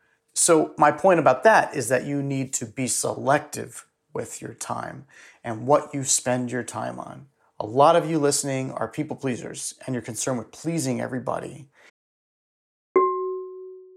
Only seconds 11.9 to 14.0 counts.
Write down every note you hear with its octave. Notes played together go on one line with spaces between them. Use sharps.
F#4